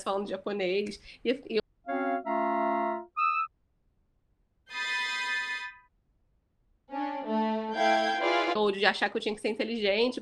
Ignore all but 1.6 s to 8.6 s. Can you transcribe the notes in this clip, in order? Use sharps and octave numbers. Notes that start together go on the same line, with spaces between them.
C4 C#4 F#4 C#5 F5
A3 C#4 F4 E5 F5 A#5
D#6 E6
B5 D#6 G6 A6 C7
C#4 D4
A3
A3 E4 F5 G5 G6 G#6
E4 F4 G#4 B4 D5 F5